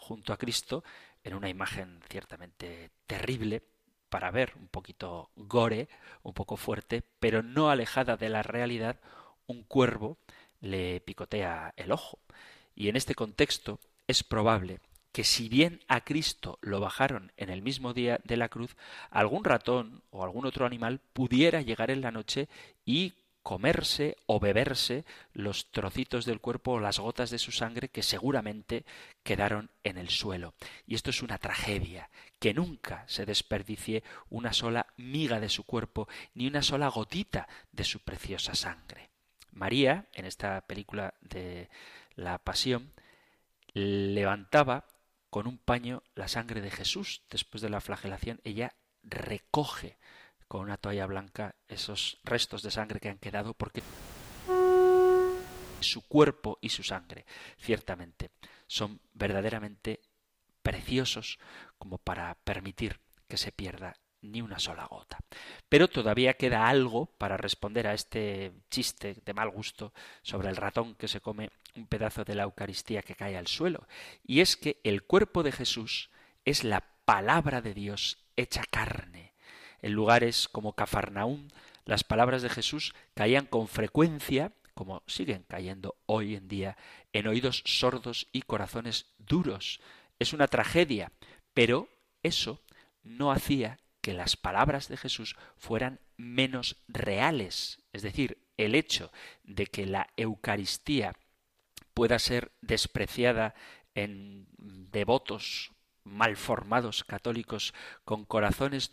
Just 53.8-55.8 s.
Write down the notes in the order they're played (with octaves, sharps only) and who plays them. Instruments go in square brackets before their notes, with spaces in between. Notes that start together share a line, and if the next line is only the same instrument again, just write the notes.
[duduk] F#4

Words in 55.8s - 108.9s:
su cuerpo y su sangre ciertamente son verdaderamente preciosos como para permitir que se pierda ni una sola gota. Pero todavía queda algo para responder a este chiste de mal gusto sobre el ratón que se come un pedazo de la Eucaristía que cae al suelo, y es que el cuerpo de Jesús es la palabra de Dios hecha carne. En lugares como Cafarnaún, las palabras de Jesús caían con frecuencia, como siguen cayendo hoy en día, en oídos sordos y corazones duros. Es una tragedia, pero eso no hacía que las palabras de Jesús fueran menos reales. Es decir, el hecho de que la Eucaristía pueda ser despreciada en devotos malformados católicos con corazones